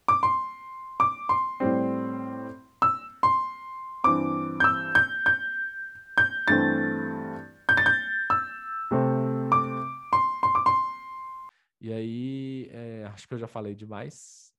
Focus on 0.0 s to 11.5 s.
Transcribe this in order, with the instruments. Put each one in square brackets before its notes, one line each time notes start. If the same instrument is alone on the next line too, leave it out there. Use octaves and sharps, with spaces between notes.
[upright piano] D6
C6
D6
C6
A2 G3 C4
E6
C6
G2 E3 C4 D6
G6
E6
G6
G6
G6
G2 E3 A3 C4 A6
G6
A6
G6
E6
C3 A3 C4
D6
C6
C6
D6
C6